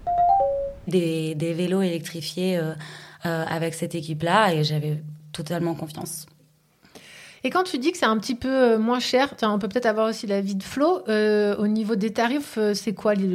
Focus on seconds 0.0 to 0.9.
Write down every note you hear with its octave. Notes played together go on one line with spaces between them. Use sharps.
F5
F5
G5
C#5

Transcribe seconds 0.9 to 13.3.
des, des vélos électrifiés euh, euh, avec cette équipe-là, et j'avais totalement confiance. Et quand tu dis que c'est un petit peu moins cher, tiens, on peut peut-être avoir aussi l'avis de Flo. euh, au niveau des tarifs, c'est quoi le,